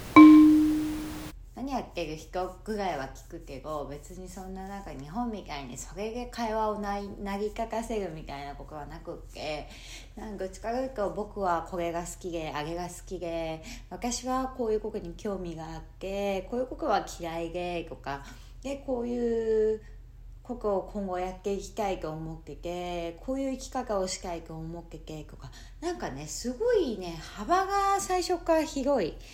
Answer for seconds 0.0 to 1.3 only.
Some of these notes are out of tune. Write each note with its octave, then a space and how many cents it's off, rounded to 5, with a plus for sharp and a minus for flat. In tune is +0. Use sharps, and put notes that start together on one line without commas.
D#4 -25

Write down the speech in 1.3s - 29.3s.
何やってる人ぐらいは聞くけど別にそんななんか日本みたいにそれで会話をななぎかかせるみたいなことはなくってなんかどっちかというと僕はこれが好きであれが好きで私はこういうことに興味があってこういうことは嫌いでとかでこういうことを今後やっていきたいと思っててこういう生き方をしたいと思っててとかなんかねすごいね幅が最初から広い。